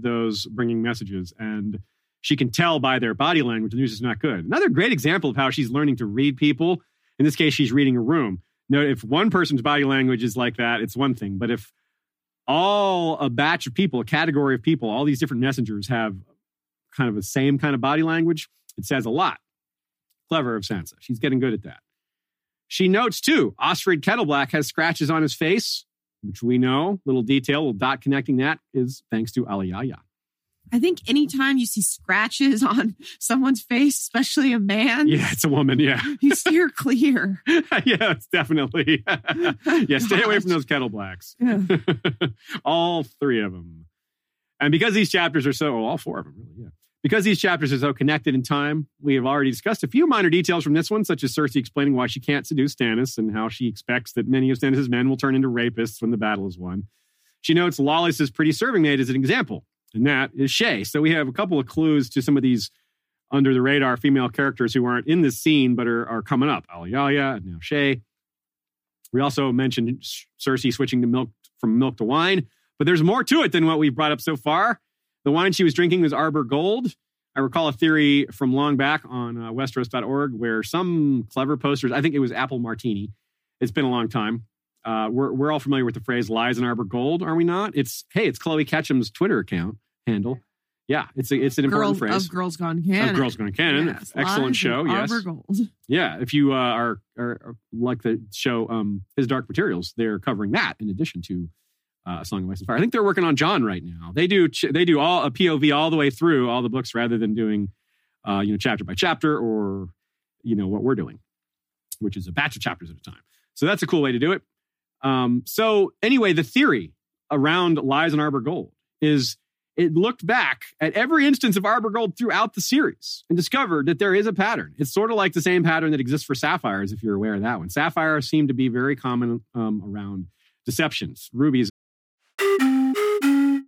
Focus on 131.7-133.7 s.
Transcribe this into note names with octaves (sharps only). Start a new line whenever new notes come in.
G4
C4
G#4
C#4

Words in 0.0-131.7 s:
those bringing messages, and she can tell by their body language the news is not good. Another great example of how she's learning to read people. In this case, she's reading a room. Now, if one person's body language is like that, it's one thing. But if all a batch of people, a category of people, all these different messengers have kind of the same kind of body language, it says a lot. Clever of Sansa. She's getting good at that. She notes too, Osfryd Kettleblack has scratches on his face, which we know, little detail, little dot connecting that is thanks to Alayaya. I think anytime you see scratches on someone's face, especially a man, Yeah, it's a woman. Yeah. you steer clear. yeah, it's definitely. yeah, stay away from those Kettleblacks. Yeah. all three of them. And because these chapters are so, oh, all four of them, really, yeah. Because these chapters are so connected in time, we have already discussed a few minor details from this one, such as Cersei explaining why she can't seduce Stannis and how she expects that many of Stannis' men will turn into rapists when the battle is won. She notes Lollys's pretty serving maid as an example, and that is Shay. So we have a couple of clues to some of these under the radar female characters who aren't in this scene but are, are coming up. Alayaya and now Shay. We also mentioned Cersei switching to milk from milk to wine, but there's more to it than what we've brought up so far. The wine she was drinking was Arbor Gold. I recall a theory from long back on uh, Westeros.org where some clever posters, I think it was Apple Martini. It's been a long time. Uh, we're, we're all familiar with the phrase lies in Arbor Gold, are we not? It's, hey, it's Chloe Ketchum's Twitter account handle. Yeah, it's a, it's an important Girl phrase. of Girls Gone Canon. Of Girls Gone Canon. Yes, Excellent show. Yes. Arbor Gold. Yeah, if you uh, are, are are like the show um, His Dark Materials, they're covering that in addition to uh, A Song of Ice and Fire. I think they're working on Jon right now. They do ch- they do all a POV all the way through all the books rather than doing uh, you know chapter by chapter or you know what we're doing, which is a batch of chapters at a time. So that's a cool way to do it. Um, so anyway, the theory around Lies in Arbor Gold is it looked back at every instance of Arbor Gold throughout the series and discovered that there is a pattern. It's sort of like the same pattern that exists for sapphires, if you're aware of that one. Sapphires seem to be very common um, around deceptions, rubies